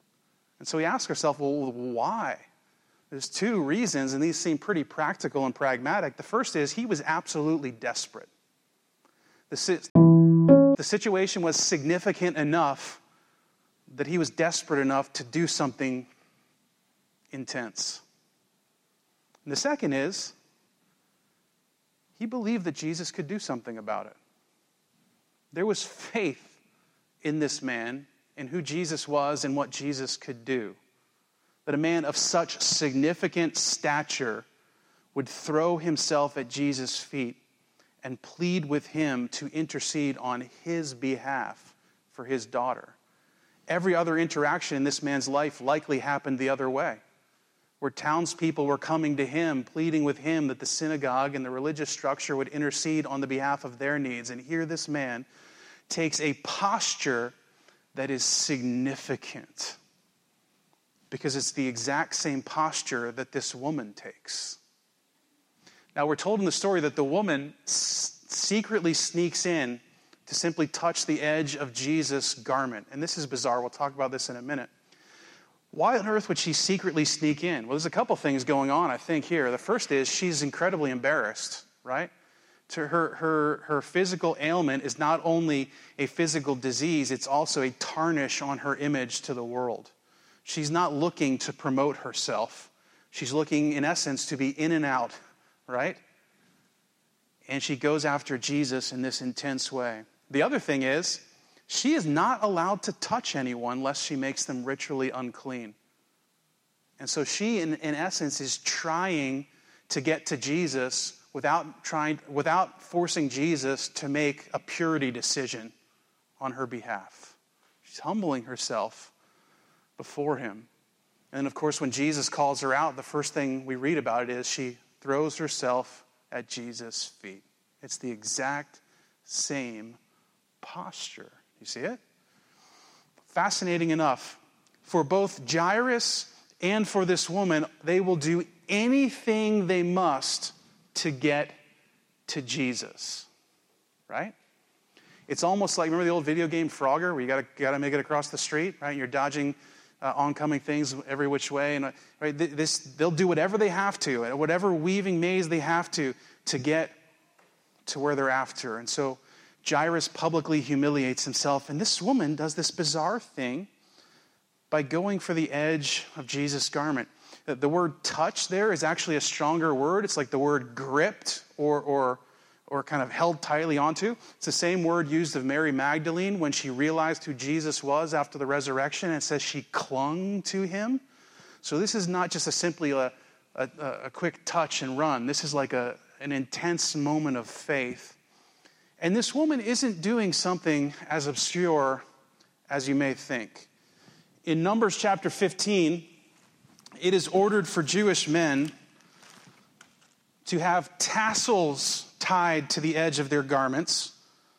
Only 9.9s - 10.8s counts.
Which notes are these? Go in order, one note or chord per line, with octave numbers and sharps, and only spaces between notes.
E3
C#4